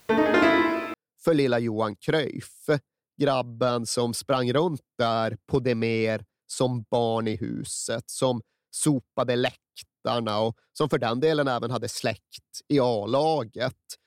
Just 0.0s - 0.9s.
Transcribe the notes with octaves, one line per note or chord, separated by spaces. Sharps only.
A3
D#4
G#4
F4
E4